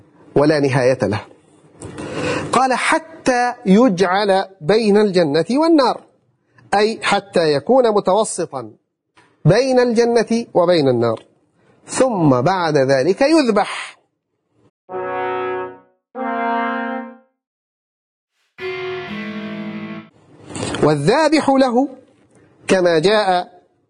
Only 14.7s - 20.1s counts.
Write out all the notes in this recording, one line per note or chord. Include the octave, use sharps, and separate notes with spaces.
F#2 B2 F#3
A#3 C4
B3 F4 F#4
E3 G#3 A3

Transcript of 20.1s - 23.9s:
والذابح له كما جاء